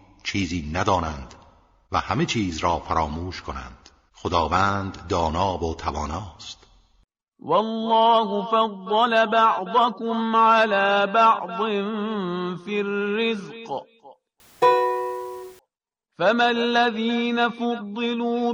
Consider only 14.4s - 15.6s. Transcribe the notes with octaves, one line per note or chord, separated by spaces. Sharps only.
F#4 B4